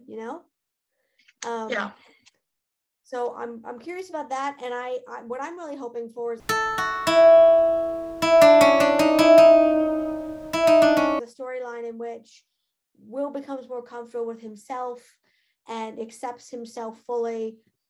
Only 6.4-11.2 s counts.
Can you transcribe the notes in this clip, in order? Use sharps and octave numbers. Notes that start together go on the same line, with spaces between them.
A4
F#4
E4
E4
D4
C#4
D4
D#4
E4
D#4
E4
D#4
D4
C#4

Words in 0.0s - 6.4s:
You know? Um, yeah. So I'm I'm curious about that, and I, I what I'm really hoping for is